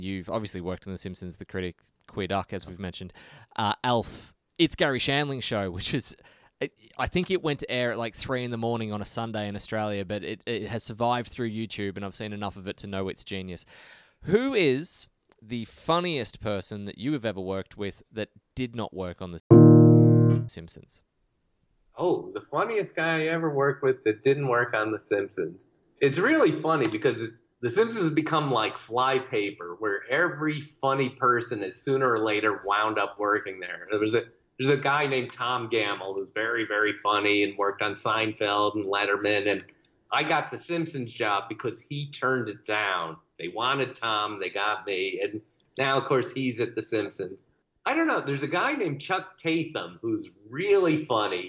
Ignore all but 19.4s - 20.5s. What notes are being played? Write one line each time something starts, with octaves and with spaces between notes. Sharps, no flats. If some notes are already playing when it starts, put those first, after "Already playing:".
A#2 D#3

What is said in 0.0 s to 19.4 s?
You've obviously worked on The Simpsons, The Critic, Queer Duck, as we've mentioned, uh, Alf. It's Garry Shandling show, which is I think it went to air at like three in the morning on a Sunday in Australia, but it, it has survived through YouTube, and I've seen enough of it to know its genius. Who is the funniest person that you have ever worked with that did not work on The